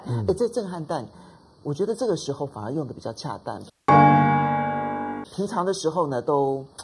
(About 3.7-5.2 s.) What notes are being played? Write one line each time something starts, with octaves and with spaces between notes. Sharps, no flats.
G1 A#3 G#5 C#6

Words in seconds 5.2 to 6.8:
平常的时候呢，都